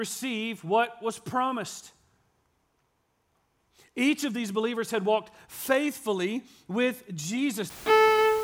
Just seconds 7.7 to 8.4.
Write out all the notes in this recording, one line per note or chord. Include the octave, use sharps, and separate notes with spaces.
A4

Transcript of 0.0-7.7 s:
receive what was promised. Each of these believers had walked faithfully with Jesus.